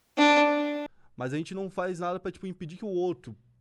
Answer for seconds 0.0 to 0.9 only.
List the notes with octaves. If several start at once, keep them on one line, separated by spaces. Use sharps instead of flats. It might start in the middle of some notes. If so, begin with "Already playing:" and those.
D4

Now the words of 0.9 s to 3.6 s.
Mas a gente não faz nada pra, tipo, impedir que o outro